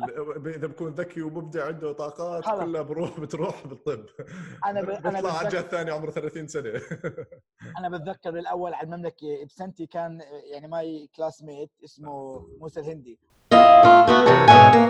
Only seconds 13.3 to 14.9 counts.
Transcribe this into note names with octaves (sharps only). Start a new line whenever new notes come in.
F2 E4 F4 D#5
A3 F4
A3 B3 F#4
F#2 C3 E3 A#4 C#5 A5
G#2 B2 C#5 E5 F#5 G#5
A#3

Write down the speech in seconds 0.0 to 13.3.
إذا بكون ذكي ومبدع عنده طاقات كلها بروح بتروح بالطب. أنا ب... بيطلع على الجهه الثانية عمره 30 سنة. أنا بتذكر الأول على المملكة بسنتي كان يعني my classmate اسمه موسى الهندي.